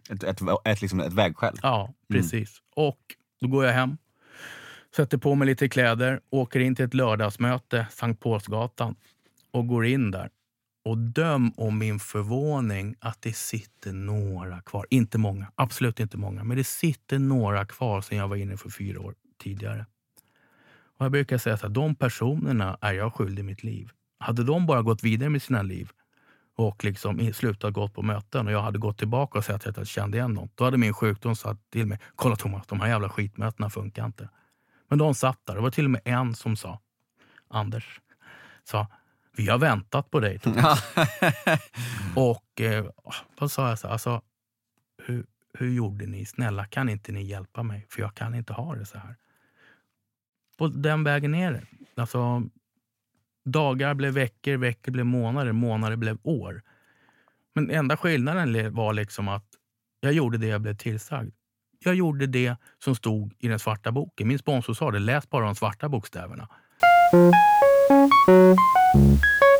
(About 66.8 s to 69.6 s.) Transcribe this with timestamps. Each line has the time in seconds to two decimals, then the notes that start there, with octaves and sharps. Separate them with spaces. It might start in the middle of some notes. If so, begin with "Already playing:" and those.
66.83 F5
67.13 F3
67.33 G#5
67.62 C#5
67.90 C#4
68.11 C#6
68.28 F#3
68.58 C6
68.76 F#5
68.94 C#2
69.23 G#6
69.42 C#5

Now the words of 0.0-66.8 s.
Ett, ett, ett, liksom ett vägskäl. Ja, precis. Och då går jag hem, sätter på mig lite kläder, åker in till ett lördagsmöte, Sankt Paulsgatan, och går in där. Och döm om min förvåning att det sitter några kvar. Inte många, absolut inte många, men det sitter några kvar sen jag var inne för fyra år tidigare. Och jag brukar säga att de personerna är jag skyldig mitt liv. Hade de bara gått vidare med sina liv och liksom slutat gått på möten och jag hade gått tillbaka och sett att jag kände igen något. Då hade min sjukdom sagt till mig, kolla Thomas, de här jävla skitmötena funkar inte. Men de satt där. Det var till och med en som sa, Anders, sa, vi har väntat på dig. Thomas." och eh, då sa jag så här, alltså, hur, hur gjorde ni? Snälla, kan inte ni hjälpa mig? För jag kan inte ha det så här. På den vägen är det. Alltså, dagar blev veckor, veckor blev månader, månader blev år. Men enda skillnaden var liksom att jag gjorde det jag blev tillsagd. Jag gjorde det som stod i den svarta boken. Min sponsor sa det, läs bara de svarta bokstäverna.